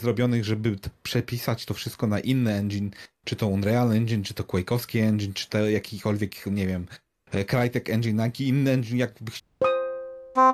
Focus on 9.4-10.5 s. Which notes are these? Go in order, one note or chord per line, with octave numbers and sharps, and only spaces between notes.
C5 D#6
C4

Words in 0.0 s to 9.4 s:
zrobionych, żeby przepisać to wszystko na inny engine, czy to Unreal Engine, czy to Quake'owski engine, czy to jakikolwiek, nie wiem, e, Crytek engine, jaki inny engine, jakby,